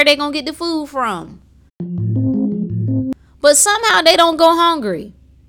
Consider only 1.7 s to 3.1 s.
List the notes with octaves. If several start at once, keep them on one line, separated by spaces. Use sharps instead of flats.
F3
A2
C4
G#3
F3
A2
C4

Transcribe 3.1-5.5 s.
But somehow they don't go hungry.